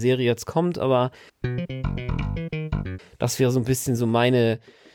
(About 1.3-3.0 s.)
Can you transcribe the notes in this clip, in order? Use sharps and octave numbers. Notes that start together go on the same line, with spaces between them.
B2
F3
C3
F#1
B2
E1
G1
E3
D#3
G1
F#2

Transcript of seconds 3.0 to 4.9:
das wäre so ein bisschen so meine